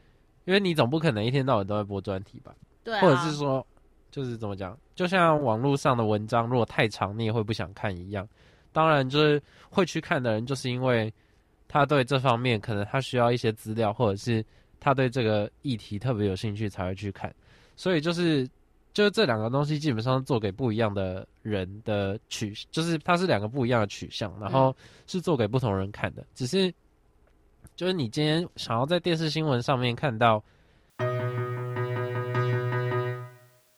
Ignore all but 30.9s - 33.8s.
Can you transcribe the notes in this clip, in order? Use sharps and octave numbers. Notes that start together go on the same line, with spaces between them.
B2 D#5
B2
B2
B2
B2
B2
B2
B2
B2
B2
B2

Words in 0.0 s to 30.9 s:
因为你总不可能一天到晚都在播专题吧？对啊，或者是说，就是怎么讲？就像网络上的文章，如果太长，你也会不想看一样。当然，就是会去看的人，就是因为他对这方面可能他需要一些资料，或者是他对这个议题特别有兴趣才会去看。所以就是，就是这两个东西基本上做给不一样的人的取，就是它是两个不一样的取向，然后是做给不同人看的。只是，就是你今天想要在电视新闻上面看到。